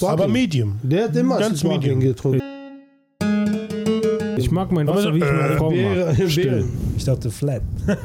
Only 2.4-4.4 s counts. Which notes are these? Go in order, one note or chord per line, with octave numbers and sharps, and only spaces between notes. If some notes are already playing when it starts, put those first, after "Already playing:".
Already playing: C#4
G#3
G#3
A3
G#3
A3
G#3
G#3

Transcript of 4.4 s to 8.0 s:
Ich mag mein Wasser, wie ich meine Frau mag. Beere. Ich dachte Flat.